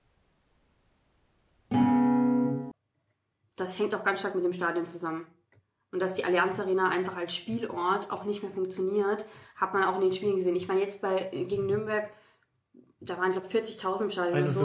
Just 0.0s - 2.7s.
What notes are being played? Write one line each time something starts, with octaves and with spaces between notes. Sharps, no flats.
C#3 B3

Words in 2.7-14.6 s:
das hängt auch ganz stark mit dem Stadion zusammen. Und dass die Allianz Arena einfach als Spielort auch nicht mehr funktioniert, hat man auch in den Spielen gesehen. Ich meine, jetzt bei gegen Nürnberg, da waren, ich glaube, 40.000 im Stadion oder so.